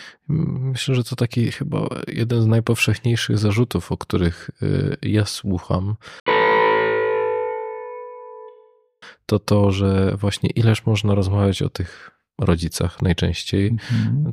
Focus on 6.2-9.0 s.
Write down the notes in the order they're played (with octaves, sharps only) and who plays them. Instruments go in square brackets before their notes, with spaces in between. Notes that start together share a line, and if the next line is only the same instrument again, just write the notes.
[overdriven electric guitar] A4 B4